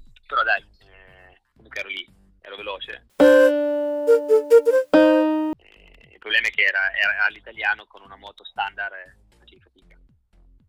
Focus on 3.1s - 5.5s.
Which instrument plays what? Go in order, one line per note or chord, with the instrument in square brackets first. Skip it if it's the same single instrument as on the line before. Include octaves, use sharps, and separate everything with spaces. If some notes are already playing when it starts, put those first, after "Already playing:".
[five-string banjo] D4 [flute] C5
[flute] A#4
A4
A#4
A#4
C5
[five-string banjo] D#4 [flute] C5